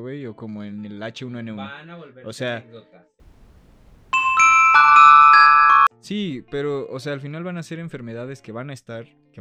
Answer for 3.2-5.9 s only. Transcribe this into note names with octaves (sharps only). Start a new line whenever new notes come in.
C6 E7
E6 D7
A5 D6 F#6
E6 D#7
G#6
C#6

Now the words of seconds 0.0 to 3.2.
güey, o como en el H1N1. Van a volver O sea, anécdotas.